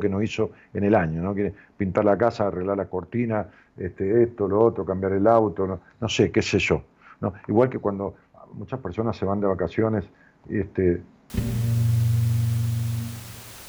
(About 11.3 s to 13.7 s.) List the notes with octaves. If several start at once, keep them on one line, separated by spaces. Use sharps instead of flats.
F#2 A#2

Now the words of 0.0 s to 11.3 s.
que no hizo en el año, ¿no? Quiere pintar la casa, arreglar la cortina, este, esto, lo otro, cambiar el auto, no, no sé, qué sé yo. ¿no? Igual que cuando muchas personas se van de vacaciones, este,